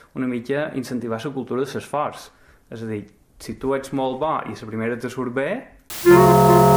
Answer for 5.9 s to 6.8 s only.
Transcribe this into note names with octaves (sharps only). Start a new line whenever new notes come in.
D2 C#3 F#3 F4
F#4
F4
F4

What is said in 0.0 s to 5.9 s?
una mica incentivar la cultura de l'esforç. És a dir, si tu ets molt bo i la primera te surt bé,